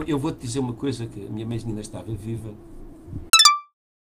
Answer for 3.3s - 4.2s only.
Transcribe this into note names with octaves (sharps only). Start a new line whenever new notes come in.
E6
A6
D6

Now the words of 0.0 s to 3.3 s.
Eu, eu vou-te dizer uma coisa que a minha mãe ainda estava viva.